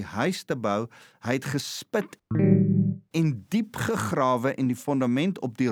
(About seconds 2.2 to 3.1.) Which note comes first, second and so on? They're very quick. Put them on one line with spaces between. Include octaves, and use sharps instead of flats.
A2 D#3 G3 F#3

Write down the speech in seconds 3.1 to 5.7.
en diep gegrawe en die fondament op die